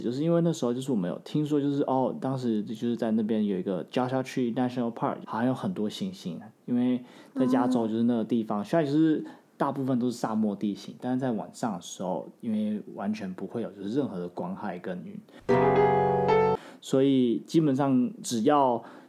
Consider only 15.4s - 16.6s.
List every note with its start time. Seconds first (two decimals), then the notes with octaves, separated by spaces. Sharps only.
15.49 F#2 C#3 F#3 B3 G4
15.62 G#4
15.76 G#4
16.28 A4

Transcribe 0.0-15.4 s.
就是因为那时候就是我们有听说，就是哦，当时就是在那边有一个加沙区 National Park，好像有很多星星，因为 在加州就是那个地方，现在就是。大部分都是沙漠地形，但是在晚上的时候，因为完全不会有就是任何的光害跟云，